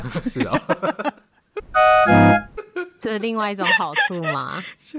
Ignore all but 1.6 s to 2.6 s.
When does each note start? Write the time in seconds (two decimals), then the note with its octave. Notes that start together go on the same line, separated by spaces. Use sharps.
1.75 D#5 F#5
2.07 G#2 F3 B3 D#4 F5 G#5